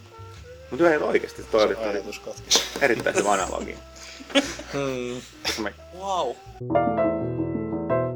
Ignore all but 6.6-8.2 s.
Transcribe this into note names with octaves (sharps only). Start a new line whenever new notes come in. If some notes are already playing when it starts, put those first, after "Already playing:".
Already playing: B2
E2
D5 F5
A3
C5 E5
E2
B2
E2
A3
E2
B2 C5 E5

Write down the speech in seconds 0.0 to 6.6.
Mutta ihan oikeesti toi oli Ajatus katkesi. erittäin hyvä analogia. Hmm. Wow.